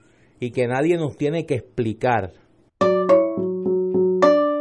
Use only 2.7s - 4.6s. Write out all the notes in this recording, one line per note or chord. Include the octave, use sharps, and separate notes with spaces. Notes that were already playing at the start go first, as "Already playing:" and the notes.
F#3 D5
E4 C#5
F#3
F#3
F#3
D4 D5